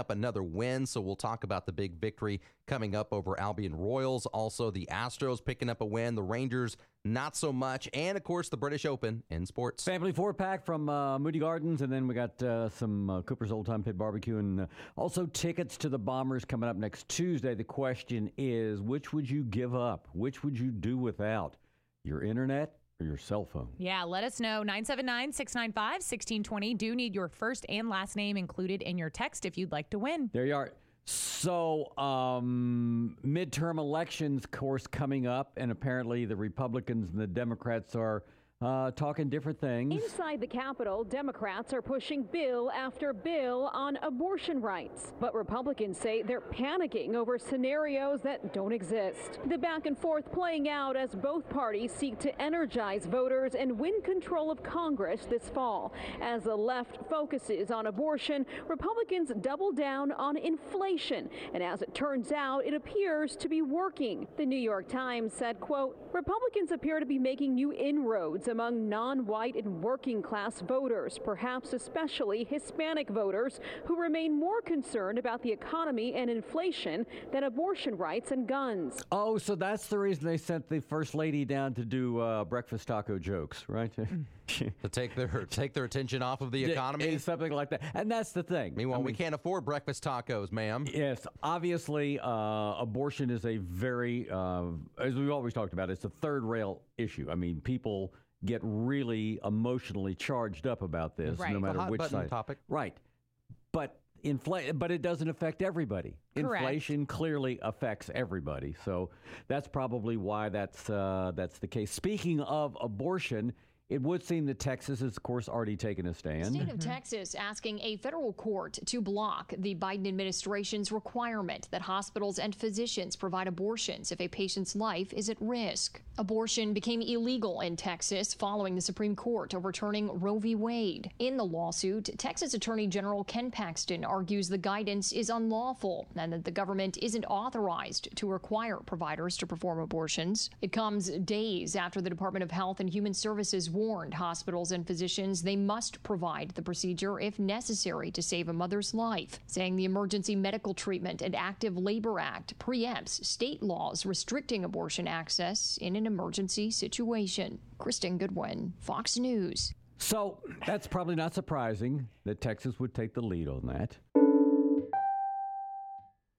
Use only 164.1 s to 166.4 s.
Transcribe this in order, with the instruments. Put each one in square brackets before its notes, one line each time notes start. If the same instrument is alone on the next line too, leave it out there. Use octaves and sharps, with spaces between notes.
[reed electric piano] C#4 D4 A4 B4
G5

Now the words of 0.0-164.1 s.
up another win. So we'll talk about the big victory coming up over Albion Royals. Also, the Astros picking up a win, the Rangers not so much, and of course, the British Open in sports. Family four pack from uh, Moody Gardens, and then we got uh, some uh, Cooper's Old Time Pit Barbecue, and uh, also tickets to the Bombers coming up next Tuesday. The question is, which would you give up? Which would you do without? Your internet or your cell phone? Yeah, let us know. 979 695 1620. Do need your first and last name included in your text if you'd like to win. There you are. So, um, midterm elections, course, coming up, and apparently the Republicans and the Democrats are uh, talking different things. Inside the Capitol, Democrats are pushing bill after bill on abortion rights. But Republicans say they're panicking over scenarios that don't exist. The back and forth playing out as both parties seek to energize voters and win control of Congress this fall. As the left focuses on abortion, Republicans double down on inflation. And as it turns out, it appears to be working. The New York Times said, quote, Republicans appear to be making new inroads among non-white and working class voters, perhaps especially Hispanic voters who remain more concerned about the economy and inflation than abortion rights and guns. Oh, so that's the reason they sent the first lady down to do uh, breakfast taco jokes, right? to take their take their attention off of the economy, something like that. And that's the thing. Meanwhile, I mean, we can't afford breakfast tacos, ma'am. Yes, obviously, uh, abortion is a very, uh, as we've always talked about, it's the third rail issue. I mean, people get really emotionally charged up about this, Right. no matter which side. topic. Right, but inflation, but it doesn't affect everybody. Correct. Inflation clearly affects everybody, so that's probably why that's uh, that's the case. Speaking of abortion. It would seem that Texas has, of course, already taken a stand. State of mm-hmm. Texas asking a federal court to block the Biden administration's requirement that hospitals and physicians provide abortions if a patient's life is at risk. Abortion became illegal in Texas following the Supreme Court overturning Roe v. Wade. In the lawsuit, Texas Attorney General Ken Paxton argues the guidance is unlawful and that the government isn't authorized to require providers to perform abortions. It comes days after the Department of Health and Human Services warned hospitals and physicians they must provide the procedure if necessary to save a mother's life, saying the Emergency Medical Treatment and Active Labor Act preempts state laws restricting abortion access in an emergency situation. Kristen Goodwin, Fox News. So that's probably not surprising that Texas would take the lead on that.